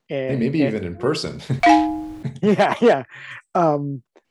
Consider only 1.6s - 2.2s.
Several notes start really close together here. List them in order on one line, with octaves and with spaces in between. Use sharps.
F5 D#4 G#5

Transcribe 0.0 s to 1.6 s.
Hey, maybe and- even in person.